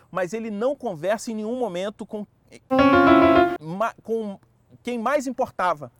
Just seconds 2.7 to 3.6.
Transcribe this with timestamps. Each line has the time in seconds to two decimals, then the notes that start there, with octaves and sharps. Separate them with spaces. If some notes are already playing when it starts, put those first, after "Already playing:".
Already playing: C4
2.79 C#4
2.93 F4
3.07 E4
3.22 E4
3.36 F4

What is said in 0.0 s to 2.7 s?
mas ele não conversa em nenhum momento com,